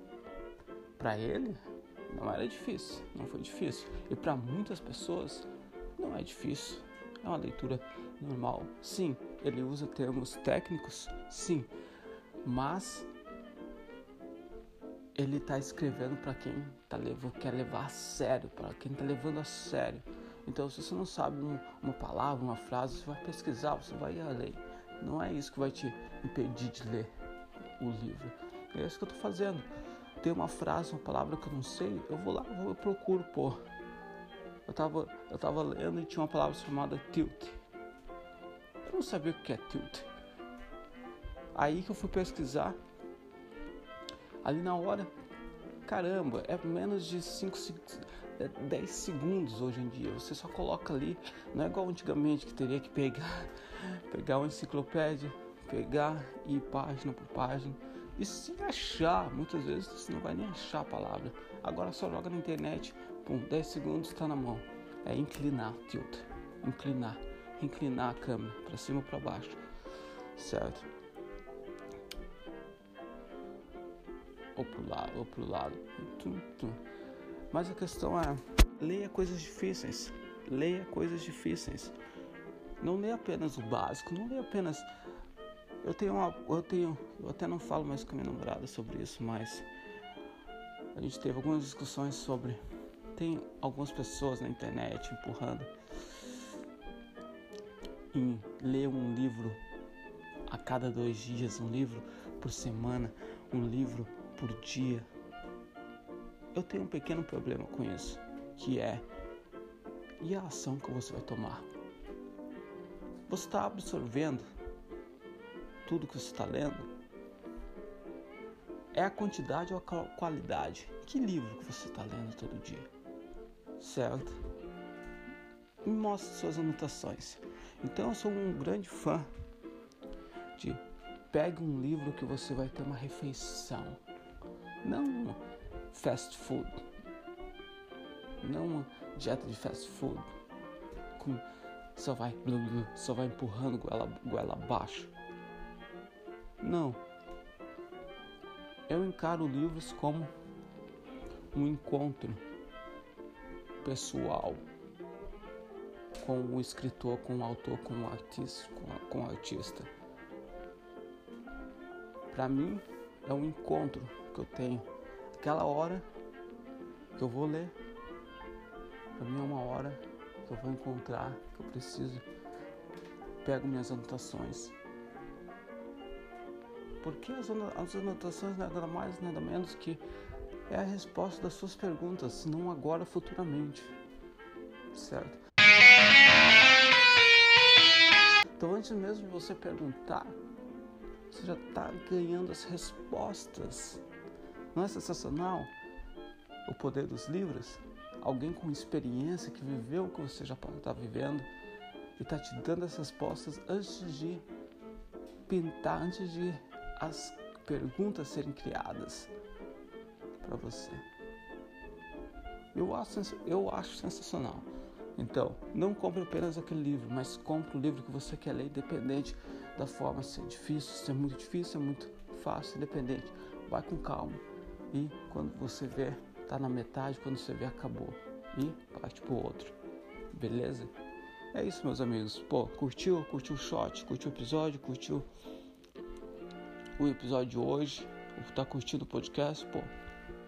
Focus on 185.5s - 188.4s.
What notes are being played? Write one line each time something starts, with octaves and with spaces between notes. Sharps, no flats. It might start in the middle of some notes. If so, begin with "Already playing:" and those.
G#3
B3
G#2
C#4
D#2
A3
C4
B4
A#4
B4
E4
G#4